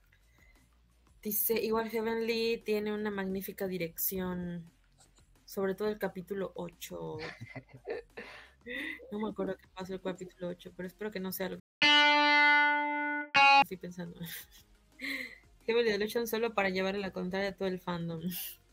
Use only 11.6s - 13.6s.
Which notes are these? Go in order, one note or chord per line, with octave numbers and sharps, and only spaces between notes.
D4
C#4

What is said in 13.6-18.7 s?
estoy pensando. Heavenly Delusion solo para llevarle la contraria a todo el fandom.